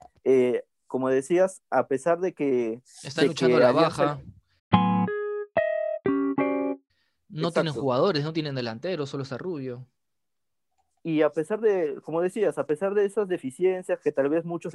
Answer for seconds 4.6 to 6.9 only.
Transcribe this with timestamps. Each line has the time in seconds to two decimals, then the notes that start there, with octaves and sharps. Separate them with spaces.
4.73 A2 F#3 B3 G#5 C6
5.08 G#4
5.57 D#5 E5
6.06 C#4 G4
6.38 C#4 F#4 G4 C5 D5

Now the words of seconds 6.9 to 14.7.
no tienen jugadores, no tienen delanteros, solo está Rubio. Y a pesar de, como decías, a pesar de esas deficiencias que tal vez muchos